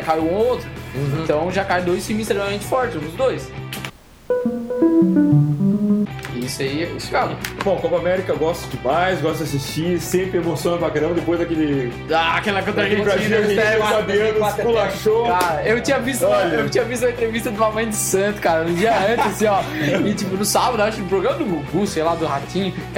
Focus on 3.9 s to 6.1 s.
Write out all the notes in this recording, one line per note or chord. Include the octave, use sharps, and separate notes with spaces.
B4
A#3
B4
E4
F#3
D4
D3
G3
G#3
G#3